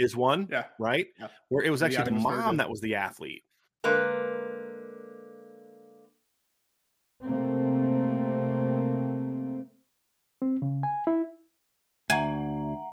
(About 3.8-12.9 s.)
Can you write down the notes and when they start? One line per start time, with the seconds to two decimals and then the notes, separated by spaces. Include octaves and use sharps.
3.84 D3 G#3 A#3 B4 A#5
7.24 C3 A3 A#3 C4
10.42 C4
10.62 C#3
10.83 G#5
11.07 E4
12.10 D2 E5 F#5 G#5 A#5